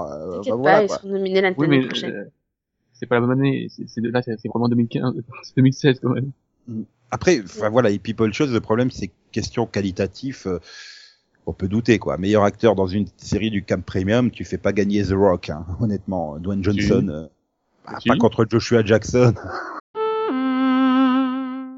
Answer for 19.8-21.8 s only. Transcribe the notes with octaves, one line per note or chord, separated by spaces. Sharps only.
A4
C4